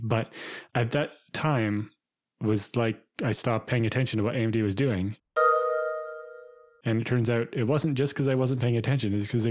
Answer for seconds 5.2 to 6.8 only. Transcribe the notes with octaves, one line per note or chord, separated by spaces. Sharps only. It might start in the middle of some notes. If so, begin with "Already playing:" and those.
A#4 B4 D#5 D#6 F6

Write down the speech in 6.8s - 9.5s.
And it turns out it wasn't just because I wasn't paying attention, it's because they